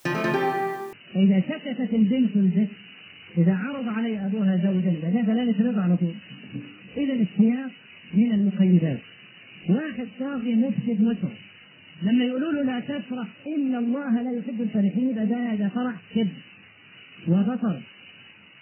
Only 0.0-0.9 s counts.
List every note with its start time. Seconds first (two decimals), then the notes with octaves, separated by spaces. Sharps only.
0.05 F3
0.15 A3
0.24 F3
0.34 G4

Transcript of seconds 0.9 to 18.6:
فإذا سكتت البنت الذكر إذا عرض علي أبوها زوجا إذا دلالة رضا على طول. إذا السياق من المقيدات. واحد طاغي مفسد متر لما يقولوا له لا تفرح إن الله لا يحب الفرحين يبقى ده هذا فرح كذب وبطر